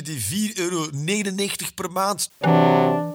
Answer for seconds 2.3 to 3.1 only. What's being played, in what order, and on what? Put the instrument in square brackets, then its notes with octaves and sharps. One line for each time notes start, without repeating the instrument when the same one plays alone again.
[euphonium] C3 [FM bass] E3 [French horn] F#3 [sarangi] D4